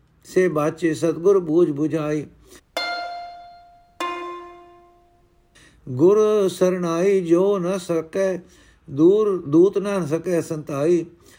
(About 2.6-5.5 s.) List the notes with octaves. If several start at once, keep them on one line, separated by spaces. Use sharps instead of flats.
F5
F4